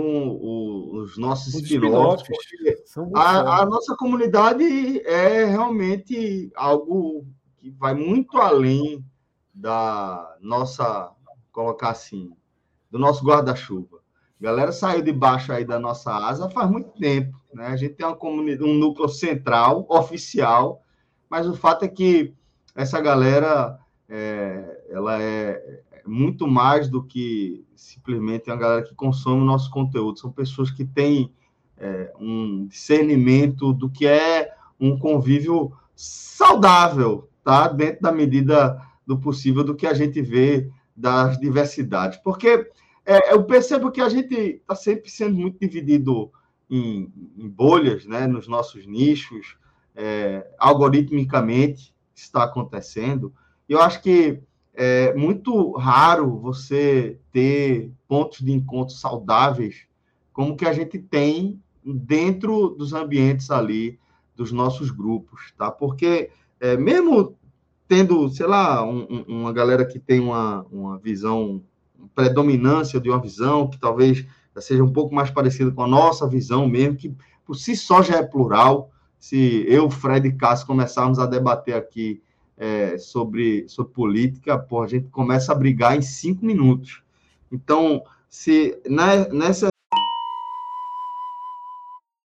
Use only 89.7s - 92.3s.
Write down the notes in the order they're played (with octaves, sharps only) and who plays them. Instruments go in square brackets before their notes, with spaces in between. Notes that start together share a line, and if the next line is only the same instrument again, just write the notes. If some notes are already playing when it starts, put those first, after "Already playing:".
[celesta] A#5 F#7 [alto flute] B5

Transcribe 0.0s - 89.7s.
um, um os nossos spin-offs. A, a, nossa comunidade é realmente algo que vai muito além da nossa, colocar assim, do nosso guarda-chuva. A galera saiu debaixo aí da nossa asa faz muito tempo. Né? A gente tem uma comunidade, um núcleo central, oficial, mas o fato é que essa galera é, ela é muito mais do que simplesmente uma galera que consome o nosso conteúdo. São pessoas que têm é, um discernimento do que é um convívio saudável, tá? Dentro da medida do possível do que a gente vê das diversidades. Porque é, eu percebo que a gente está sempre sendo muito dividido em, em, bolhas, né? Nos nossos nichos, é, algoritmicamente está acontecendo. Eu acho que é muito raro você ter pontos de encontro saudáveis como que a gente tem dentro dos ambientes ali dos nossos grupos, tá? Porque é, mesmo tendo, sei lá, um, uma galera que tem uma, uma visão, uma predominância de uma visão que talvez seja um pouco mais parecida com a nossa visão mesmo, que por si só já é plural. Se eu, Fred e Cássio começarmos a debater aqui é, sobre, sobre política, pô, a gente começa a brigar em cinco minutos. Então, se nessa